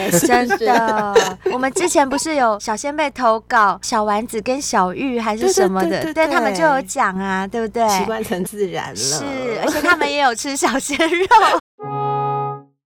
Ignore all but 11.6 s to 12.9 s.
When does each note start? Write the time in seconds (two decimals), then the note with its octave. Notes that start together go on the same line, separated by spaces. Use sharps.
11.81 C#3 B3 G#4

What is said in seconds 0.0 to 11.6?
真的。我们之前不是有小仙贝投稿小丸子跟小。小玉还是什么的，对，对，对，对，对他们就有讲啊，对不对？习惯成自然了。是，而且他们也有吃小鲜肉，